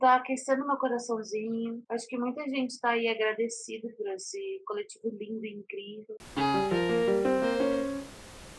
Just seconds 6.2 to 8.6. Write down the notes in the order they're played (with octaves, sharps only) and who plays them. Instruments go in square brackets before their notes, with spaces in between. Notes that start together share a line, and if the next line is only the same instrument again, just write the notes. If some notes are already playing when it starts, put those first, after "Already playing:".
[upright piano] C#3 [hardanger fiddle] G#4
[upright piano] G3
[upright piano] F3 [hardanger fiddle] A#4
[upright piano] A#3
G3
C4
[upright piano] A#3 [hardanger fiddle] C5
[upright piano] C#4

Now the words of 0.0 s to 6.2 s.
tá aquecendo meu coraçãozinho. Acho que muita gente está aí agradecido por esse coletivo lindo e incrível.